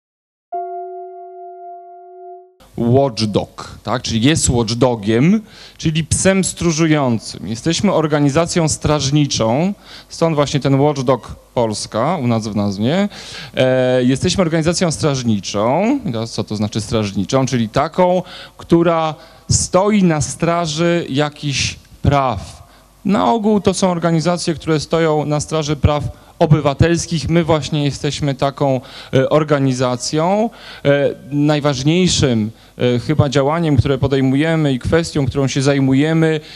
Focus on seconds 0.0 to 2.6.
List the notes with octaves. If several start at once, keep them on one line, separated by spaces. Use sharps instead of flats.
F#4 F5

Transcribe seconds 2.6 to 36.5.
watchdog, tak? czyli jest watchdogiem, czyli psem stróżującym. Jesteśmy organizacją strażniczą, stąd właśnie ten Watchdog Polska u nas w nazwie. E, jesteśmy organizacją strażniczą, co to znaczy strażniczą, czyli taką, która stoi na straży jakichś praw. Na ogół to są organizacje, które stoją na straży praw obywatelskich. My właśnie jesteśmy taką e, organizacją. E, Najważniejszym e, chyba działaniem, które podejmujemy i kwestią, którą się zajmujemy,